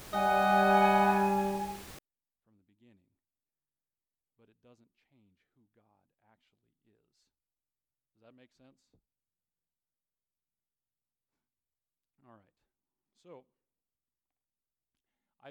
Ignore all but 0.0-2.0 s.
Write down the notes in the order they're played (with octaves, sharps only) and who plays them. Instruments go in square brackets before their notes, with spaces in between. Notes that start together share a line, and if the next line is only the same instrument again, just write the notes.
[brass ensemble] G3 [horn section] D#5 F#5 [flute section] G#5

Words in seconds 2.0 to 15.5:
from the beginning but it doesn't change who God actually is. Does that make sense? All right. So, I